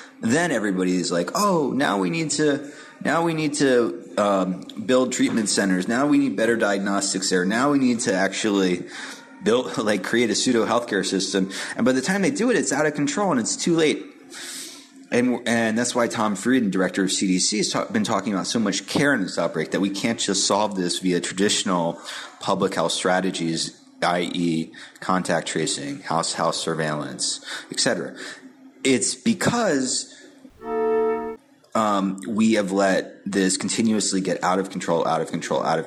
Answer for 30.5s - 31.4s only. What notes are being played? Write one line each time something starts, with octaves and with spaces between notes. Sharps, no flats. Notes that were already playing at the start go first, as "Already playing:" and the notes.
A#3 D#4 F#4 A4